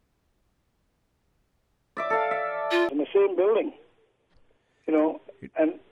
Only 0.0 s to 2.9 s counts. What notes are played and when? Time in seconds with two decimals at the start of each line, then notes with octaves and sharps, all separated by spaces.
1.97 D5 E5 D6
2.10 A4 F5
2.31 E5
2.71 F4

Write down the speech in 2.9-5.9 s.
in the same building. You know, and